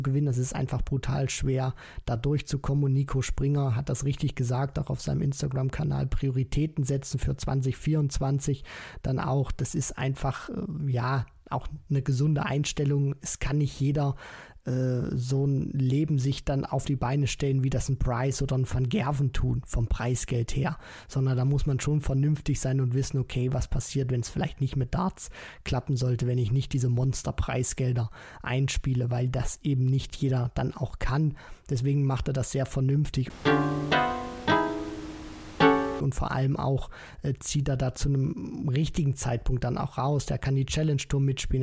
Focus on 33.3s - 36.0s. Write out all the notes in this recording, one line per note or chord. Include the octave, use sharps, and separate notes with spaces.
D3 C#4 F4 G4
B3 F4 C5 D#5 E5 F#5
D#4 E4 G#4
C#4 G4 A4 F#5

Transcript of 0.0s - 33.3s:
gewinnen. Das ist einfach einfach brutal schwer, da durchzukommen. Und Nico Springer hat das richtig gesagt, auch auf seinem Instagram-Kanal, Prioritäten setzen für 2024. Dann auch, das ist einfach, äh, ja, auch eine gesunde Einstellung. Es kann nicht jeder so ein Leben sich dann auf die Beine stellen, wie das ein Price oder ein Van Gerven tun, vom Preisgeld her. Sondern da muss man schon vernünftig sein und wissen, okay, was passiert, wenn es vielleicht nicht mit Darts klappen sollte, wenn ich nicht diese Monster-Preisgelder einspiele, weil das eben nicht jeder dann auch kann. Deswegen macht er das sehr vernünftig